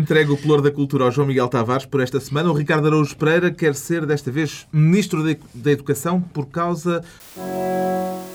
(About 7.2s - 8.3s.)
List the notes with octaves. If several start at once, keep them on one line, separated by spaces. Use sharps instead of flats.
F#1 F#2 F#3 E4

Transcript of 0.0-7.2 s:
entregue o pelour da cultura ao João Miguel Tavares por esta semana. O Ricardo Araújo Pereira quer ser, desta vez, Ministro da Educação por causa